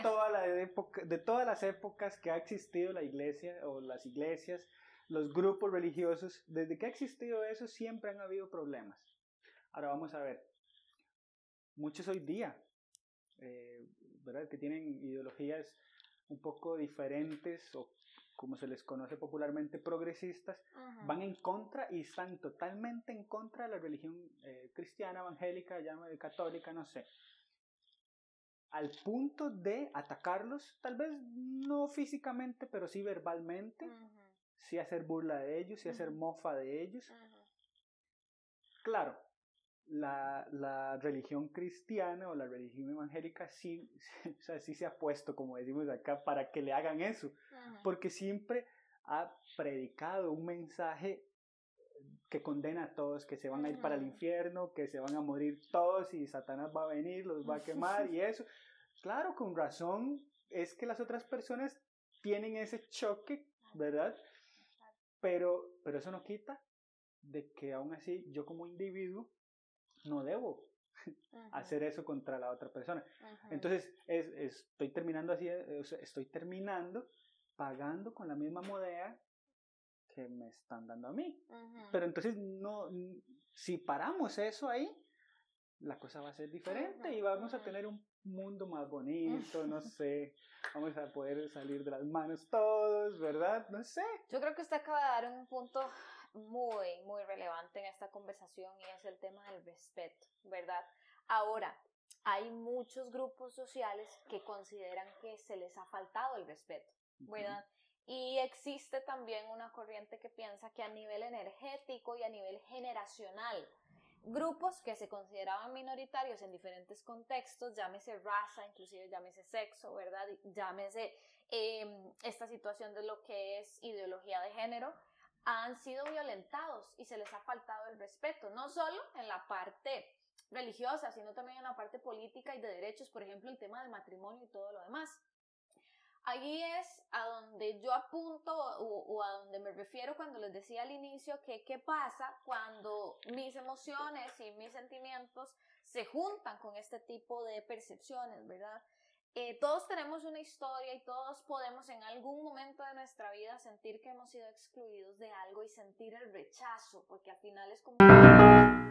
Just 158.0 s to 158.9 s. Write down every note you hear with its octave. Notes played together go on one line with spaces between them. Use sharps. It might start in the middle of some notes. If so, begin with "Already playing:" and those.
Already playing: G3 G4
B1
B1
G#4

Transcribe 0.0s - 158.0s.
De, toda la época, de todas las épocas que ha existido la iglesia o las iglesias, los grupos religiosos, desde que ha existido eso siempre han habido problemas. Ahora vamos a ver. Muchos hoy día, eh, ¿verdad? Que tienen ideologías un poco diferentes o como se les conoce popularmente, progresistas, van en contra y están totalmente en contra de la religión eh, cristiana, evangélica, católica, no sé. Al punto de atacarlos, tal vez no físicamente, pero sí verbalmente, sí hacer burla de ellos, sí hacer mofa de ellos. Claro, la, la, religión cristiana o la religión evangélica sí, o sea, sí se ha puesto, como decimos acá, para que le hagan eso, porque siempre ha predicado un mensaje que condena a todos, que se van a ir para el infierno, que se van a morir todos y Satanás va a venir, los va a quemar y eso. Claro, con razón es que las otras personas tienen ese choque, ¿verdad? Pero, pero eso no quita de que aún así yo como individuo no debo hacer eso contra la otra persona. Entonces, es, estoy terminando así, eh, estoy terminando pagando con la misma moneda que me están dando a mí. Pero entonces, no, si paramos eso ahí, la cosa va a ser diferente y vamos a tener un mundo más bonito, no sé, vamos a poder salir de las manos todos, ¿verdad? No sé. Yo creo que usted acaba de dar un punto muy, muy relevante en esta conversación y es el tema del respeto, ¿verdad? Ahora, hay muchos grupos sociales que consideran que se les ha faltado el respeto, ¿verdad? Y existe también una corriente que piensa que a nivel energético y a nivel generacional, grupos que se consideraban minoritarios en diferentes contextos, llámese raza, inclusive llámese sexo, ¿verdad? Llámese em, esta situación de lo que es ideología de género, han sido violentados y se les ha faltado el respeto, no solo en la parte religiosa, sino también en la parte política y de derechos, por ejemplo, el tema del matrimonio y todo lo demás. Ahí es a donde yo apunto o, a donde me refiero cuando les decía al inicio que qué pasa cuando mis emociones y mis sentimientos se juntan con este tipo de percepciones, ¿verdad? Eh, todos tenemos una historia y todos podemos en algún momento de nuestra vida sentir que hemos sido excluidos de algo y sentir el rechazo, porque al final es como